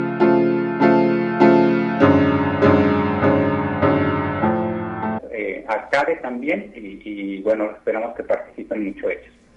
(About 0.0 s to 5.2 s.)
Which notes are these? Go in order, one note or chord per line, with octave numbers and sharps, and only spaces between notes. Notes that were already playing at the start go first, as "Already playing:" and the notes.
Already playing: C#3 F3 A3 F4
C#3 F3 A3 F4
C#3 F3 A3 F4
C#3 F3 A3 F4
G#1 F#2 D3 G#3 C#4
G#1 F#2 D3 G#3 C#4
G#1 F#2 D3 G#3 C#4
G#1 F#2 D3 G#3 C#4
A2 F3 A3
A3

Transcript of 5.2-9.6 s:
eh, arcade también y, y bueno, esperamos que participen mucho ellos.